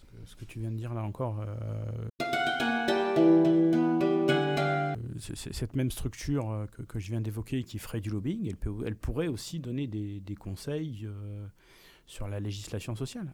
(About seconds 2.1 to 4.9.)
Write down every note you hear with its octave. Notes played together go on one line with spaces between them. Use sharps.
F5
F#5
G5
A#3 F#5 G#5
G3 G5 A5
E3
E3
B3
G3
D3 F#5 G#5
D3 F5 G5